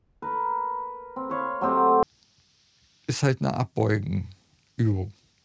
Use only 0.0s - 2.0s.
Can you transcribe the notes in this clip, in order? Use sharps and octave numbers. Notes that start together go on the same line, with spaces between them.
A#4 B4
C4
B4 C#5 F5
F#3 A3 C4 G4